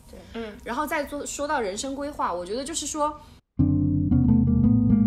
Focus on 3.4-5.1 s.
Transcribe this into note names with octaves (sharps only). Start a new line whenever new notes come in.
F#1 F#2 D3 C4 D4
E1 E2 C3 B3 C#4
A#3
A3 B3
G#3 A#3
A#1 A2 A3 B3
G#3 A#3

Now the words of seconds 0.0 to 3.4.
对，嗯，然后再做说到人生规划，我觉得就是说，